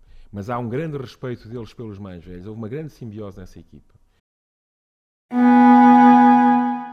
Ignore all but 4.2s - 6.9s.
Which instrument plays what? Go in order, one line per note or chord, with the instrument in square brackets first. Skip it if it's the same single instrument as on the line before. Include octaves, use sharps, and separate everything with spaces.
[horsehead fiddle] B3 G#5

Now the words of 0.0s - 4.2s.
Mas há um grande respeito deles pelos mais velhos, houve uma grande simbiose nessa equipa.